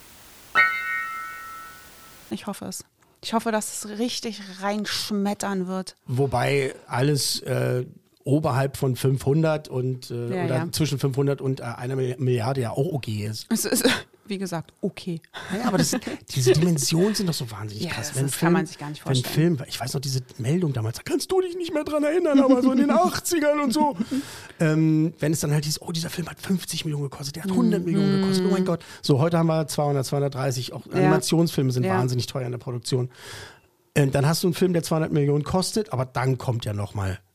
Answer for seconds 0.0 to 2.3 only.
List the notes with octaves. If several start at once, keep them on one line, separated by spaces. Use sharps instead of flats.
E6 F#6 A#6 C7 C#7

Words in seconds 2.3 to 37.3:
Ich hoffe es. Ich hoffe, dass es richtig reinschmettern wird. Wobei alles äh, oberhalb von 500 und äh, Ja, oder ja. zwischen 500 und äh, einer Milli- Milliarde ja auch okay ist. Es ist, wie gesagt, okay. Naja, aber das, diese Dimensionen sind doch so wahnsinnig Ja, krass. das- das kann man sich gar nicht Wenn vorstellen. Film, ich weiß noch diese Meldung damals, da kannst du dich nicht mehr dran erinnern, aber so in den 80ern und so. Ähm, wenn es dann halt hieß, oh, dieser Film hat 50 Millionen gekostet, der hat 100 Millionen gekostet, oh mein Gott. So, heute haben wir 200, 230, auch Animationsfilme sind Ja. wahnsinnig teuer in der Produktion. Und dann hast du einen Film, der 200 Millionen kostet, aber dann kommt ja nochmal